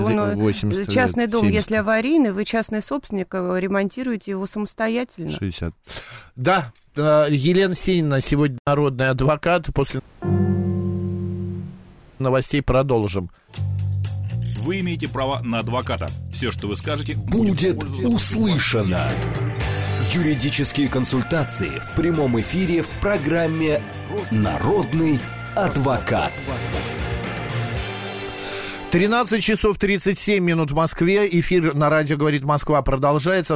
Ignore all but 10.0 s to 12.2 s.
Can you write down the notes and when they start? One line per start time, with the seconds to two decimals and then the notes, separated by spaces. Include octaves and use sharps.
10.22 G2 D3 F#3 F4